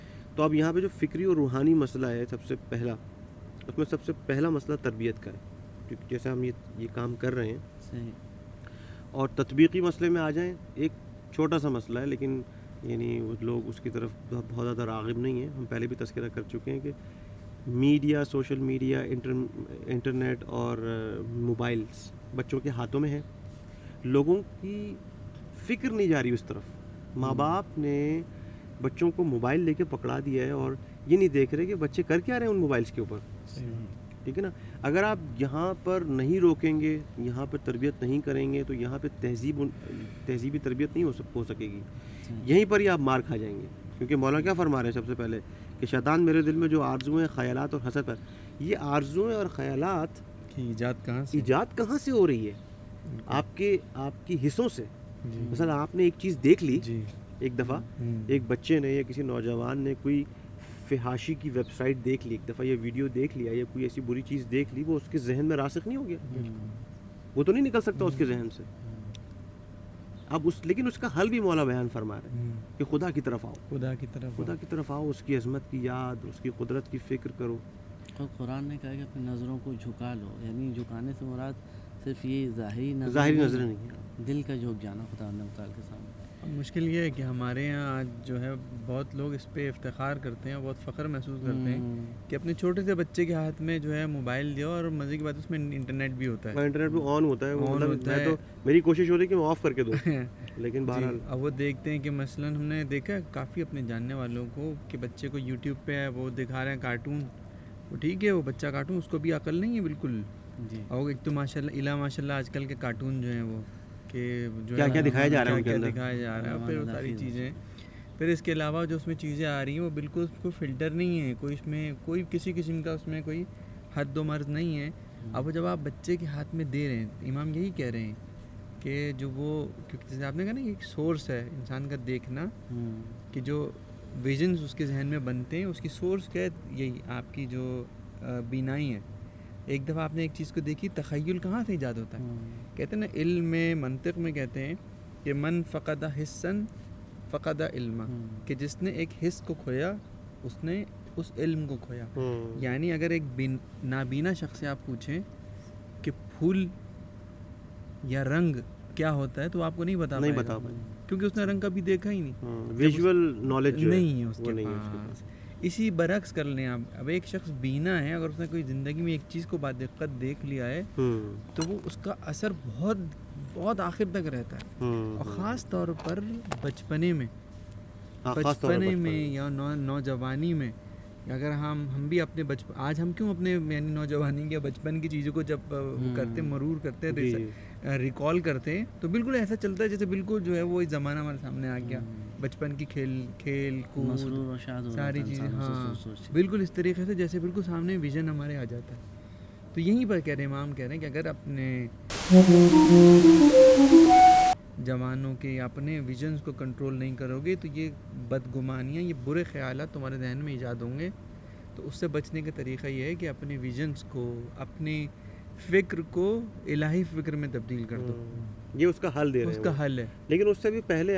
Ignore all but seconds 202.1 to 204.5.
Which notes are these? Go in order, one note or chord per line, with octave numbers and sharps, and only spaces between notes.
F#3
F3
D#4
F3
E4
D4
C5
C#4
E4
F#5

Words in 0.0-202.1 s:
تو اب یہاں پہ جو فکری اور روحانی مسئلہ ہے سب سے پہلا اس میں سب سے پہلا مسئلہ تربیت کا ہے۔ کیونکہ جیسے ہم یہ یہ کام کر رہے ہیں۔ اور تطبیقی مسئلے میں آ جائیں ایک چھوٹا سا مسئلہ ہے لیکن یعنی لوگ اس کی طرف بہت زیادہ راغب نہیں ہیں۔ ہم پہلے بھی تذکرہ کر چکے ہیں کہ media social media inter internet اور موبائلس بچوں کے ہاتھوں میں ہے لوگوں کی فکر نہیں جا رہی اس طرف۔ ماں باپ نے بچوں کو موبائل لے کے پکڑا دیا ہے اور یہ نہیں دیکھ رہے کہ بچے کر کیا رہے ہیں ان موبائلس کے اوپر۔ ٹھیک ہے نا؟ اگر آپ یہاں پر نہیں روکیں گے یہاں پہ تربیت نہیں کریں گے تو یہاں پہ تہذیب تہذیبی تربیت نہیں ہو سکے گی۔ یہیں پر ہی آپ مار کھا جائیں گے۔ کیونکہ مولا کیا فرما رہے ہیں سب سے پہلے؟ کہ شیطان میرے دل میں جو آرزویں خیالات اور حسد پر یہ آرزویں اور خیالات کی ایجاد کہاں سے؟ ایجاد کہاں سے ہو رہی ہے؟ آپ کے آپ کی حصوں سے۔ جی۔ مثلا آپ نے ایک چیز دیکھ لی جی۔ ایک دفعہ ایک بچے نے یا کسی نوجوان نے کوئی فحاشی کی ویب سائٹ دیکھ لی ایک دفعہ یہ ویڈیو دیکھ لیا یا کوئی ایسی بری چیز دیکھ لی وہ اس کے ذہن میں راسخ نہیں ہو گیا؟ وہ تو نہیں نکل سکتا اس کے ذہن سے۔ اب اس لیکن اس کا حل بھی مولا بیان فرما رہے ہیں کہ خدا کی طرف آؤ۔ خدا کی طرف خدا کی طرف آؤ اس کی عظمت کی یاد اس کی قدرت کی فکر کرو۔ اور قرآن نے کہا کہ اپنی نظروں کو جھکا لو یعنی جھکانے سے مراد صرف یہ ظاہری نظر ظاہری نظر نہیں دل کا جھک جانا خدا کے سامنے۔ مشکل یہ ہے کہ ہمارے یہاں آج جو ہے بہت لوگ اس پہ افتخار کرتے ہیں بہت فخر محسوس کرتے ہیں کہ اپنے چھوٹے سے بچے کے ہاتھ میں جو ہے موبائل دیا اور مزے کی بات اس میں انٹرنیٹ بھی ہوتا ہے۔ انٹرنیٹ بھی آن ہوتا ہے مطلب ہے۔ تو میری کوشش ہو رہی ہے کہ میں آف کر کے دوں لیکن جی، بہرحال۔ اب وہ دیکھتے ہیں کہ مثلا ہم نے دیکھا کافی اپنے جاننے والوں کو کہ بچے کو یوٹیوب پہ ہے وہ دکھا رہے ہیں کارٹون۔ وہ ٹھیک ہے وہ بچہ کارٹون اس کو بھی عقل نہیں ہے بالکل۔ جی۔ اور ایک تو ماشاء اللہ الا ماشاء اللہ آج کل کے کارٹون جو ہیں وہ۔ کہ جو کیا کیا دکھایا جا رہا ہے کیا دکھایا جا رہا ہے پھر وہ ساری چیزیں۔ پھر اس کے علاوہ جو اس میں چیزیں آ رہی ہیں وہ بالکل اس کو فلٹر نہیں ہے کوئی اس میں کوئی کسی قسم کا اس میں کوئی حد و مرض نہیں ہے۔ اب جب آپ بچے کے ہاتھ میں دے رہے ہیں امام یہی کہہ رہے ہیں کہ جو وہ کیونکہ جیسے آپ نے کہا نا ایک سورس ہے انسان کا دیکھنا۔ کہ جو ویژنس اس کے ذہن میں بنتے ہیں اس کی سورس کیا ہے یہی آپ کی جو بینائی ہے ایک دفعہ آپ نے ایک چیز کو دیکھی تخیل کہاں سے ایجاد ہوتا ہے؟ کہتے ہیں نا علم میں منطق میں کہتے ہیں کہ من فقد حصن فقد علم۔ کہ جس نے ایک حص کو کھویا اس نے اس علم کو کھویا۔ یعنی اگر ایک نابینا شخص سے آپ پوچھیں کہ پھول یا رنگ کیا ہوتا ہے تو آپ کو نہیں بتا نہیں بتا کیونکہ اس نے رنگ کبھی دیکھا ہی نہیں۔ ویژول نالج نہیں ہے اس کے پاس۔ اسی برعکس کر لیں آپ۔ اب ایک شخص بینا ہے اگر اس نے کوئی زندگی میں ایک چیز کو بادقت دیکھ لیا ہے تو وہ اس کا اثر بہت بہت آخر تک رہتا ہے۔ اور خاص طور پر بچپنے میں۔ ہاں، بچپنے میں یا نوجوانی میں۔ اگر ہم ہم بھی اپنے بچپن آج ہم کیوں اپنے یعنی نوجوانی یا بچپن کی چیزوں کو جب کرتے مرور کرتے ریکال۔ کرتے ہیں تو بالکل ایسا چلتا ہے جیسے بالکل جو ہے وہ زمانہ ہمارے سامنے آ گیا۔ بچپن کی کھیل کھیل کود ساری چیزیں ہاں بالکل اس طریقے سے جیسے بالکل سامنے ویژن ہمارے آ جاتا ہے۔ تو یہیں پر کہہ رہے ہیں امام کہہ رہے ہیں کہ اگر اپنے